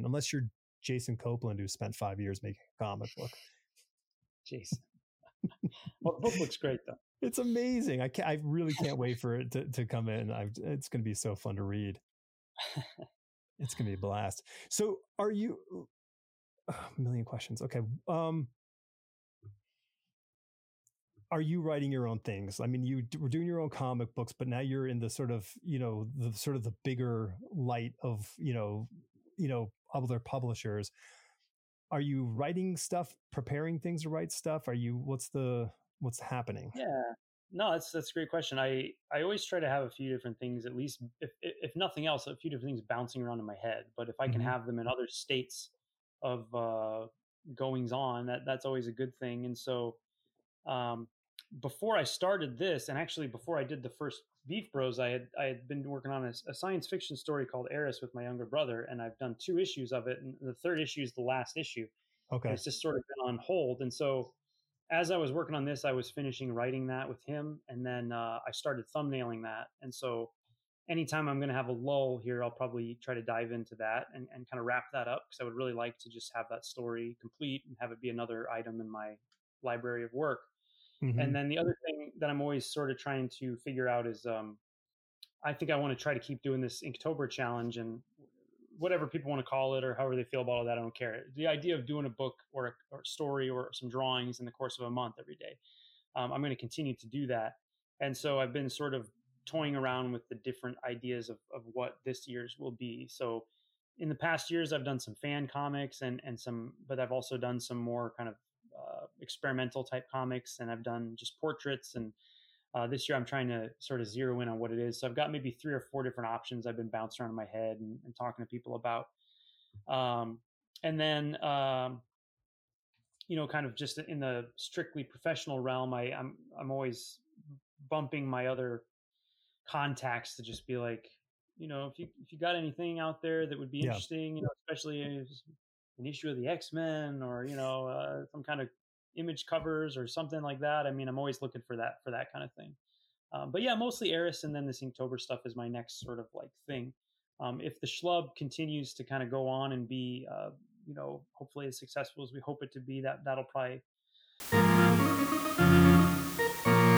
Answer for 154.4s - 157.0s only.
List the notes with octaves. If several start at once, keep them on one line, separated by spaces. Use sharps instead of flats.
G#2 F3 A#3 A#4
F4
C#4
D#4
C#4
D#4
D#4
F2 C#3 F3 F4
F4
C#4
D#4
A#4
A#2 F3 A#3 C#5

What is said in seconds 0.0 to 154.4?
unless you're jason copland who spent five years making a comic book jason well the book looks great though it's amazing i can't, i really can't wait for it to, to come in I've, it's going to be so fun to read it's going to be a blast. So, are you a million questions? Okay. Um, are you writing your own things? I mean, you were doing your own comic books, but now you're in the sort of, you know, the sort of the bigger light of, you know, you know, other publishers. Are you writing stuff, preparing things to write stuff? Are you, what's the, what's happening? Yeah. No, that's that's a great question. I I always try to have a few different things, at least if if nothing else, a few different things bouncing around in my head. But if I can mm-hmm. have them in other states of uh, goings on, that that's always a good thing. And so, um, before I started this, and actually before I did the first Beef Bros, I had I had been working on a, a, science fiction story called Eris with my younger brother, and I've done two issues of it, and the third issue is the last issue. Okay, and it's just sort of been on hold, and so as I was working on this, I was finishing writing that with him, and then uh, I started thumbnailing that, and so anytime I'm going to have a lull here, I'll probably try to dive into that and, and kind of wrap that up because I would really like to just have that story complete and have it be another item in my library of work. Mm-hmm. And then the other thing that I'm always sort of trying to figure out is um, I think I want to try to keep doing this Inktober challenge and whatever people want to call it or however they feel about all that, I don't care. The idea of doing a book or a, or story or some drawings in the course of a month every day, um, I'm going to continue to do that. And so I've been sort of toying around with the different ideas of, of what this year's will be. So in the past years, I've done some fan comics and, and some, but I've also done some more kind of uh, experimental type comics and I've done just portraits. And uh, this year I'm trying to sort of zero in on what it is. So I've got maybe three or four different options I've been bouncing around in my head and, and talking to people about. Um, and then, um, you know, kind of just in the strictly professional realm, I, I'm, I'm always bumping my other contacts to just be like, you know, if you if you got anything out there that would be yeah. interesting, you know, especially an issue of the X Men or you know uh, some kind of image covers or something like that. I mean, I'm always looking for that for that kind of thing. Um, but yeah, mostly Eris and then this Inktober stuff is my next sort of like thing. Um, if the Schlub continues to kind of go on and be, uh, you know, hopefully as successful as we hope it to be, that that'll probably,